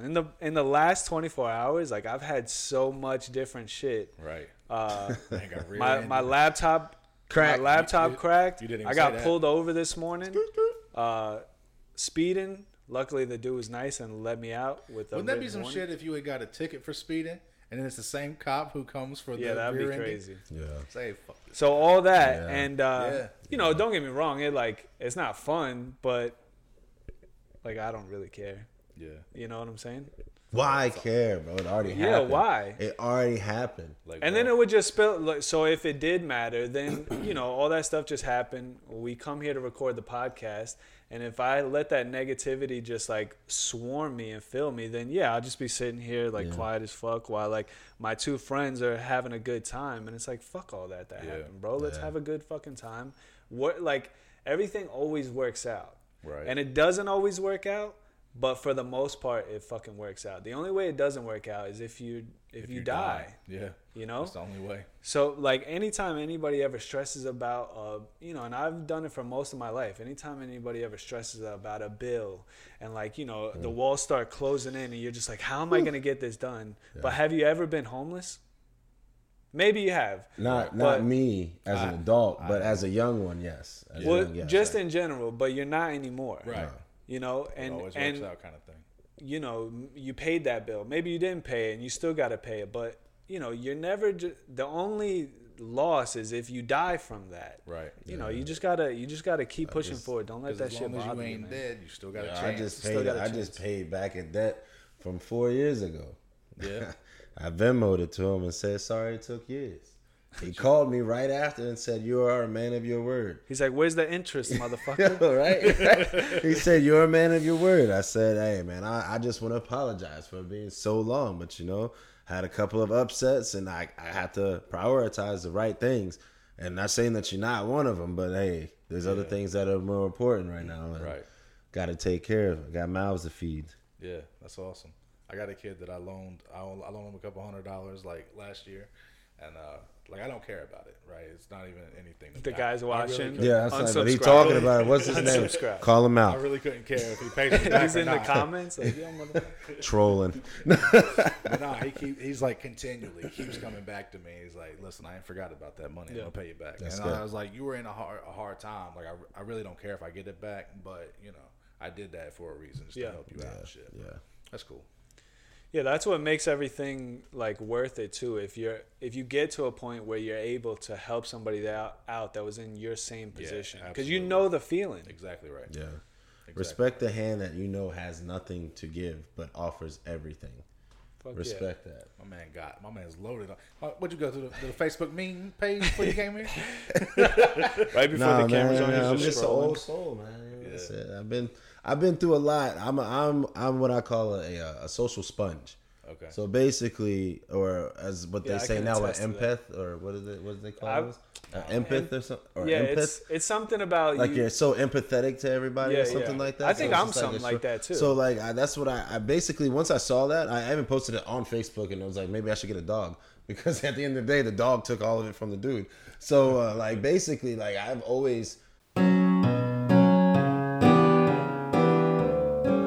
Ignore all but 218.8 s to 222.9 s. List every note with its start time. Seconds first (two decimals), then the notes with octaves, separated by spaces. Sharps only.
218.96 F#3 C#4
219.43 B2
219.89 F#3 C#4
220.34 C#3
220.81 E3 B3 D4 G4
221.27 C#3
221.73 E3 B3 D4 G4
222.19 D2
222.64 D3 G3 C#4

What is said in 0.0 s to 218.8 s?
In the in the last 24 hours, like I've had so much different shit. Right. Uh, Man got rear my my laptop Cracked. My laptop You- cracked. you didn't even I got say that. pulled over this morning. Uh, speeding. Luckily, the dude was nice and let me out with a Wouldn't that be some warning. shit if you had got a ticket for speeding and then it's the same cop who comes for the Yeah, the that'd rear be ending? crazy. yeah. Say fuck. So all that Yeah. and uh, Yeah. you know, don't get me wrong. It like it's not fun, but like I don't really care. Yeah. You know what I'm saying? Why care, bro? It already Yeah, happened. Yeah, why? It already happened. Like And then it would just spill. Like, so if it did matter, then you know all that stuff just happened. We come here to record the podcast, and if I let that negativity just like swarm me and fill me, then yeah, I'll just be sitting here like Yeah. quiet as fuck while like my two friends are having a good time, and it's like fuck all that that Yeah. happened, bro. Let's Yeah. have a good fucking time. What like everything always works out, Right. And it doesn't always work out. But for the most part, it fucking works out. The only way it doesn't work out is if you if, you, die. Yeah. You know, it's the only way. so like anytime anybody ever stresses about uh you know, and I've done it for most of my life. Anytime anybody ever stresses about a bill and like, you know, the walls start closing in and you're just like, How am I gonna get this done? But have you ever been homeless? Maybe you have. Not But- not me as an adult, I- but as a young one, yes. As Well, young, yes. just in general, but you're not anymore. Right. You know, It and always and works out kind of thing. you know, you paid that bill. Maybe you didn't pay it and you still got to pay it. But, you know, you're never, ju- the only loss is if you die from that. Right. You know, you just got to, you just got to keep pushing just- forward. Don't let that as shit long as bother you you, ain't man. dead, you still got a Yeah, chance. I just Still paid. got a I just paid back a debt from four years ago. Yeah. I Venmoed it to him and said, "Sorry, it took years." He called me right after and said, "You are a man of your word." He's like, where's the interest, motherfucker? right? he said, "You're a man of your word." I said, "Hey, man, I, I just want to apologize for being so long, but you know, had a couple of upsets, and I I had to prioritize the right things." And not saying that you're not one of them, but hey, there's other things that are more important right now. Right. Got to take care of. it. Got mouths to feed. Yeah, that's awesome. I got a kid that I loaned. I, I loaned him a couple hundred dollars like last year, and uh, like I don't care about it. Right? It's not even anything. The I- guy's I really watching. Yeah, that's like, but he talking about it. What's his name? Call him out. I really couldn't care if he pays me back He's or in the comments. Like, yo. Trolling. But nah, he keep, he's like continually keeps coming back to me. He's like, "Listen, I ain't forgot about that money. Yeah. I'll pay you back." That's and good. I was like, "You were in a hard a hard time. Like, I, I really don't care if I get it back, but you know, I did that for a reason, just Yeah. to help you out and shit. Yeah. That's cool. Yeah, that's what makes everything like worth it too. If you're if you get to a point where you're able to help somebody that out that was in your same position because you know the feeling. Exactly right. Yeah. Exactly. Respect the hand that you know has nothing to give but offers everything. Fuck yeah. Respect that. My man got my man's loaded on. Uh, What'd you go to the, to the Facebook meme page before you came here? Right before Nah, the camera's man, on, I'm you're just just an scrolling. old soul, man. That's it. I've been I've been through a lot. I'm a, I'm I'm what I call a a social sponge. Okay. So basically, or as what they Yeah, I say now, an empath, or what is it? What do they call it? Uh, empath or something? Or Yeah, empath? it's it's something about like you. you're so empathetic to everybody Yeah, or something yeah. like that. I think I'm something a like that, too. So like I, that's what I, I basically once I saw that I even posted it on Facebook and I was like maybe I should get a dog because at the end of the day the dog took all of it from the dude. So uh, like basically like I've always